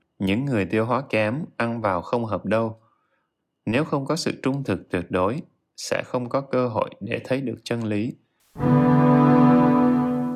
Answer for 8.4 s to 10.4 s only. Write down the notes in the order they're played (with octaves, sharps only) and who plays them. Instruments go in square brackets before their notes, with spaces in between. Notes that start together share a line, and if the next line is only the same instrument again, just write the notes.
[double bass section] D3 E3 B3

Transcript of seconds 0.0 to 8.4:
Những người tiêu hóa kém ăn vào không hợp đâu. Nếu không có sự trung thực tuyệt đối, sẽ không có cơ hội để thấy được chân lý.